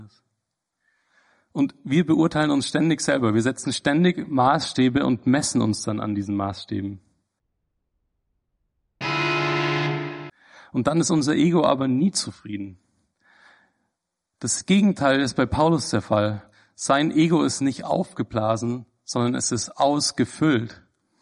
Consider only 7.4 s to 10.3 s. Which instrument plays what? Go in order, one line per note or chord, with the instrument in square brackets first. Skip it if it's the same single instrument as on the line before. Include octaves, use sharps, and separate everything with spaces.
[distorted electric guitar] D3 G#4 [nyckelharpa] E4 F4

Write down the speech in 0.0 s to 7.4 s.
ist. Und wir beurteilen uns ständig selber. Wir setzen ständig Maßstäbe und messen uns dann an diesen Maßstäben.